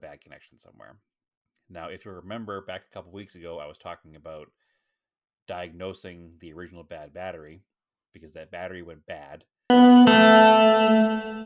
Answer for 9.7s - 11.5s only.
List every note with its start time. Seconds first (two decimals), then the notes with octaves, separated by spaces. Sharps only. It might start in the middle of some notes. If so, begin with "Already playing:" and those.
Already playing: B3
10.07 A3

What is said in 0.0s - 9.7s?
bad connection somewhere. Now, if you remember back a couple weeks ago, I was talking about diagnosing the original bad battery because that battery went bad